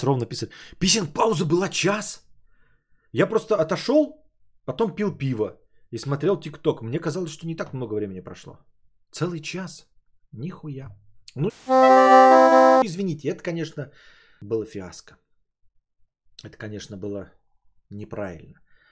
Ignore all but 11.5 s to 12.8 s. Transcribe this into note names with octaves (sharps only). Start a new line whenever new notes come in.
C4
E5
G4
D5
C4
E4
C4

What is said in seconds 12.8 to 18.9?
извините, это, конечно, было фиаско. Это, конечно, было неправильно.